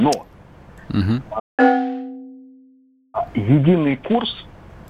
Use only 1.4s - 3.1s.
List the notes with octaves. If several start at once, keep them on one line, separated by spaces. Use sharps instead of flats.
C4 B4 F#5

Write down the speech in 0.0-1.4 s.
Но угу.